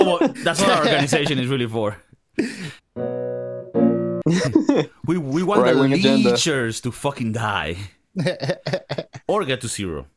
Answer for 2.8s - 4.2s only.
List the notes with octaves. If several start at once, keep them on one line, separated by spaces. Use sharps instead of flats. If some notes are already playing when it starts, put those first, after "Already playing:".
B2 F#3
A#2 F3 A#3 C#4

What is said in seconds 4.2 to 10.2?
we we want the Right-wing agenda. leechers to fucking die, or get to zero.